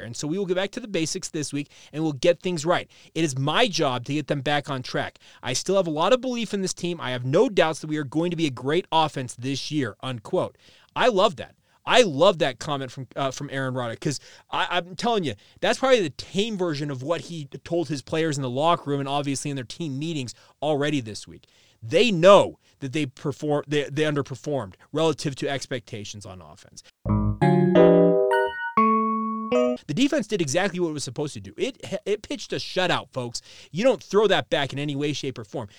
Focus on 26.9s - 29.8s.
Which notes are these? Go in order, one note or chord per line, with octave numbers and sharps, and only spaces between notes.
A1 G#2
D3 F#3 F4 G#5
F3 D4 G4 B4 D#5
A#5 F#6
A3 C#6
B3 D#5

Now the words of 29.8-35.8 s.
The defense did exactly what it was supposed to do. It it pitched a shutout, folks. You don't throw that back in any way, shape, or form.